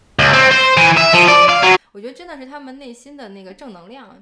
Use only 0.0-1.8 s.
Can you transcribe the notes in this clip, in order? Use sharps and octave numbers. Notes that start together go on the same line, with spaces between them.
C#2
C4
C5
E3
E5
F3
D5
F5
F#3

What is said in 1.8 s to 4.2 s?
我觉得真的是他们内心的那个正能量。